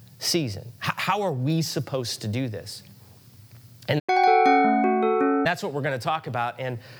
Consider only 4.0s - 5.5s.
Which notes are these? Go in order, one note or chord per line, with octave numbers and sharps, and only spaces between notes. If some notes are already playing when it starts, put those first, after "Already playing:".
F#4 F#5
G5
A4 F#5
C#4 F#5
A3
F#4
A4
C#4